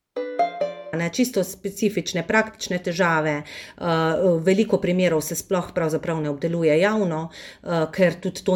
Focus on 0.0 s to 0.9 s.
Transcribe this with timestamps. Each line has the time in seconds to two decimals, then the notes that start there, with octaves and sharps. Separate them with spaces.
0.16 D4 B4
0.39 F3 F5
0.60 F3 D5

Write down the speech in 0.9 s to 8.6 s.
ne, čisto specifične, praktične težave. Uh, veliko primerov se sploh ne obdeluje javno, uh, ker tudi to